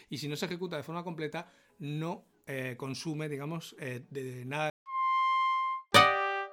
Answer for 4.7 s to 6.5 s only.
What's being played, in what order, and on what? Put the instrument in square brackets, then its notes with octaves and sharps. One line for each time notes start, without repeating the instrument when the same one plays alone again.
[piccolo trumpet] C6
[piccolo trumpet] G4 [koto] D5 D#5 F#5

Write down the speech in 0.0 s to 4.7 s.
Y si no se ejecuta de forma completa, no eh, consume, digamos, eh, de nada